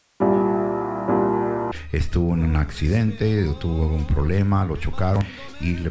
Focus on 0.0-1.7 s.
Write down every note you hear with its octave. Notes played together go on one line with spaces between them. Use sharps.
C2 A#2 G3
C2 A#2 G3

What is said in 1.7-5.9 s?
estuvo en un accidente, tuvo algún problema, lo chocaron y le